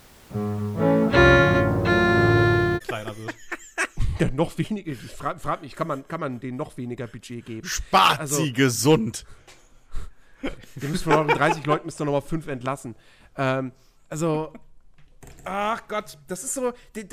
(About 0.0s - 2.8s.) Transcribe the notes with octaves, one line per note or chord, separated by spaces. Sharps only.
G#2
E3 A3 C#4
F1 C2 G3 C#4 F4
A1 F#2 D3
F4